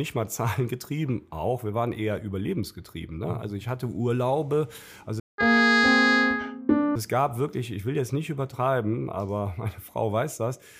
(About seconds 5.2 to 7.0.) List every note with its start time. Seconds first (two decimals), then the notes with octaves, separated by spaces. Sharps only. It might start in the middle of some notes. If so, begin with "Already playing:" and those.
5.41 A#3 G#4
5.84 C4
6.69 D4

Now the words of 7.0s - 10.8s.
es gab wirklich, ich will jetzt nicht übertreiben, aber meine Frau weiß das,